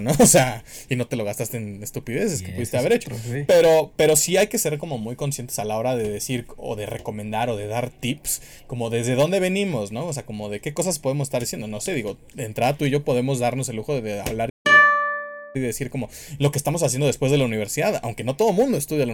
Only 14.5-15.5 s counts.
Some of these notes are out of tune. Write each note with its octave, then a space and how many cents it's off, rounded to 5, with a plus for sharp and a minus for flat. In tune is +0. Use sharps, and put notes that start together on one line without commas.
D5 -10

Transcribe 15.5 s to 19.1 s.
y decir como lo que estamos haciendo después de la universidad, aunque no todo mundo estudia en la